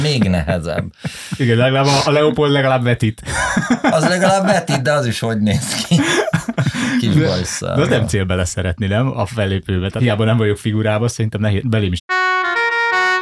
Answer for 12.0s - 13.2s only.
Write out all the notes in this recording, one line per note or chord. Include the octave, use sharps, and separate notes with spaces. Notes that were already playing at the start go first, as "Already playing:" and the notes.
F#4
F4
A#4
A#4
F#4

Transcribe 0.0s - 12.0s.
még nehezebb. igen, legalább a, a Leopold legalább vetít. Az legalább vetít, de az is hogy néz ki. Kis bajszál. De nem cél beleszeretni, nem? A fellépőbe. Tehát hiába nem vagyok figurába, szerintem nehéz, belém is